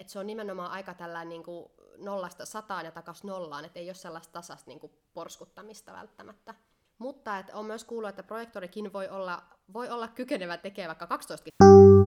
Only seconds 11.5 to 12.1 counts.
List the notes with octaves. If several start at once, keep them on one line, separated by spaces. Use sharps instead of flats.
G2 G4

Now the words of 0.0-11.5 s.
Et se on nimenomaan aika tällainen niin kuin nollasta sataan ja takas nollaan, että ei ole sellaista tasasta niin kuin porskuttamista välttämättä. Mutta että on myös kuullut, että projektorikin voi olla, voi olla kykenevä tekemään vaikka 12